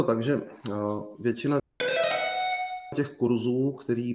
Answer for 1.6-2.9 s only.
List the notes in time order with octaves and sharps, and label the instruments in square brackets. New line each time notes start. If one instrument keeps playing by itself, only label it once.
[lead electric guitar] B4
C5
E5
D#5
F#5